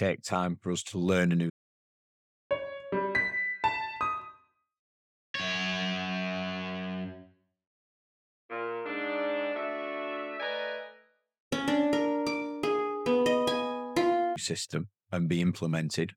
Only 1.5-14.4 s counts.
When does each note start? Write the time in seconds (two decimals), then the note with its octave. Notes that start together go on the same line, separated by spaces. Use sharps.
2.51 C#5
2.92 G3
3.15 B6
3.64 A5
4.01 D#6
5.35 F#2 C#5
8.50 A#2
8.86 G#2 D4
9.55 A3 D4 F#4 E5
10.40 A3 B4 D5 D#5 G#5 A#5
11.52 C#4
11.68 D4
11.93 A#4
12.26 D6
12.63 G#4
13.06 B3
13.26 D#5
13.47 G#5
13.96 F4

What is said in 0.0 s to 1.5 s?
take time for us to learn a new